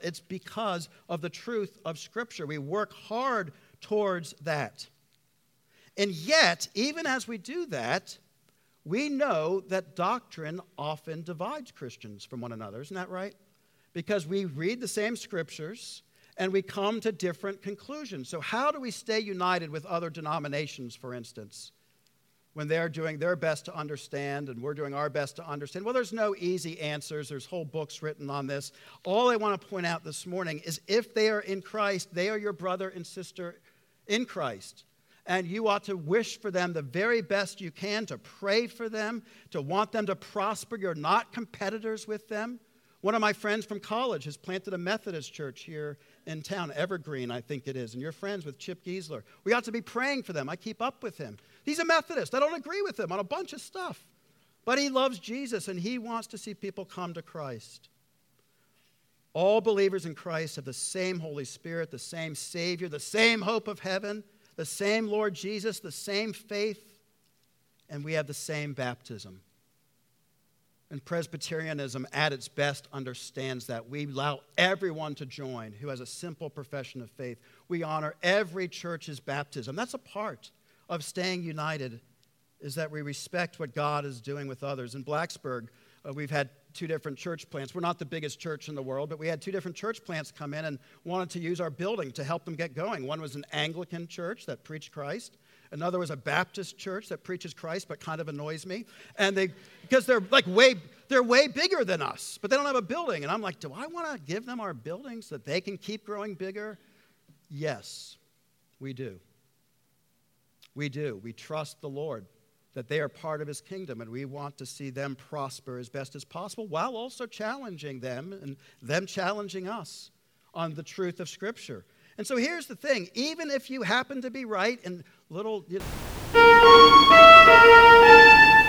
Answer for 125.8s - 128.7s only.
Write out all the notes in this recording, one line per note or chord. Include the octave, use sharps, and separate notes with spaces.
A#4
C#6
E5
A#4
A5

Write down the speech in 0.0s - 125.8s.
It's because of the truth of Scripture. We work hard towards that. And yet, even as we do that, we know that doctrine often divides Christians from one another. Isn't that right? Because we read the same scriptures and we come to different conclusions. So, how do we stay united with other denominations, for instance, when they're doing their best to understand and we're doing our best to understand? Well, there's no easy answers. There's whole books written on this. All I want to point out this morning is if they are in Christ, they are your brother and sister in Christ. And you ought to wish for them the very best you can, to pray for them, to want them to prosper. You're not competitors with them. One of my friends from college has planted a Methodist church here in town, Evergreen, I think it is, and you're friends with Chip Giesler. We ought to be praying for them. I keep up with him. He's a Methodist. I don't agree with him on a bunch of stuff, but he loves Jesus and he wants to see people come to Christ. All believers in Christ have the same Holy Spirit, the same Savior, the same hope of heaven, the same Lord Jesus, the same faith, and we have the same baptism. And Presbyterianism, at its best, understands that. We allow everyone to join who has a simple profession of faith. We honor every church's baptism. That's a part of staying united, is that we respect what God is doing with others. In Blacksburg, uh, we've had two different church plants. We're not the biggest church in the world, but we had two different church plants come in and wanted to use our building to help them get going. One was an Anglican church that preached Christ, Another was a Baptist church that preaches Christ but kind of annoys me. And they, because they're like way, they're way bigger than us, but they don't have a building. And I'm like, do I want to give them our building so that they can keep growing bigger? Yes, we do. We do. We trust the Lord that they are part of his kingdom and we want to see them prosper as best as possible while also challenging them and them challenging us on the truth of Scripture. And so here's the thing even if you happen to be right, and little, you